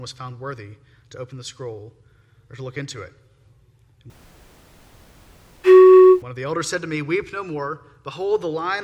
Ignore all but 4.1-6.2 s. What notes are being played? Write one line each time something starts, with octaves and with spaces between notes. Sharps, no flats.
F#4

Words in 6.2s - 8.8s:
one of the elders said to me, Weep no more. Behold, the lion